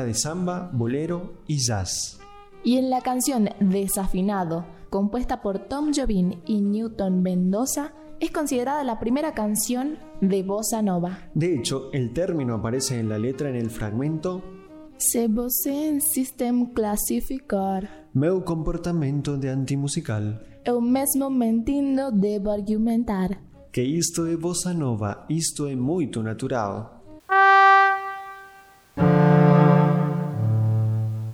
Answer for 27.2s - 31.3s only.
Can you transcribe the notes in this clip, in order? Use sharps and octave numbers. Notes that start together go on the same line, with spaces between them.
G4
D3 F3
A2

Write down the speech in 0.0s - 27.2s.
de samba, bolero y jazz. Y en la canción Desafinado, compuesta por Tom Jobim y Newton Mendoza, es considerada la primera canción de bossa nova. De hecho, el término aparece en la letra en el fragmento Se você insistem classificar, Meu comportamento de antimusical, eu mesmo mentindo devo argumentar. que isto é bossa nova, isto é muito natural.